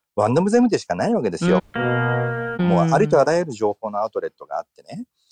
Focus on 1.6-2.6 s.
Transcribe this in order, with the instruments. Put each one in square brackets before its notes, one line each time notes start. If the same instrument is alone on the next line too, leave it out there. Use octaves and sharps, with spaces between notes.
[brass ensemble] B2 [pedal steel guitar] A#3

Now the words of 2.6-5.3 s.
もうありとあらゆる情報のアウトレットがあってね。